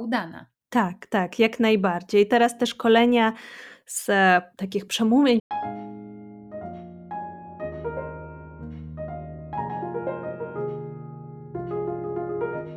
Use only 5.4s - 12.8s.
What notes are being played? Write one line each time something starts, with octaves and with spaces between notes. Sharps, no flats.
G#5
A#2 G#3 C4 D#4 G#4 F5
D#5
F2 F3 A#3 F4 F5
G#5
D#2 D#3 C4 F4 G#4 D#5
D#5
A#4
C5
D#2 D#3 A#3
D#5
F5
G#5
C3 F3 A#3 G#4 A#5
G#5
F4
A#4
C5
D#5
A#4
C3 D#3 A#3 F4 G#4
C2 C3 F3 F4
G#4
F4
G#4
F4
G#4
A#4
D#3 C4 F4 D#5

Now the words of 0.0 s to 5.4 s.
udana. Tak, tak, jak najbardziej. Teraz te szkolenia z e, takich przemówień